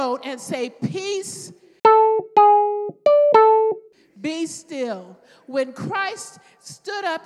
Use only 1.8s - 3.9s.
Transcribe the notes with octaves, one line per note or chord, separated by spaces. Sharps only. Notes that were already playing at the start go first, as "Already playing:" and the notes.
A4
G#4
D5
A4